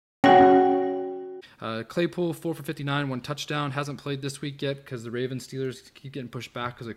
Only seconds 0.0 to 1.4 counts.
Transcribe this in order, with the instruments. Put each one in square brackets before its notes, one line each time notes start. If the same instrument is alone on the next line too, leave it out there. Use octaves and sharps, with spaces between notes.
[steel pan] C#4 [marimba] F#4 F#5 A#6 [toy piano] G5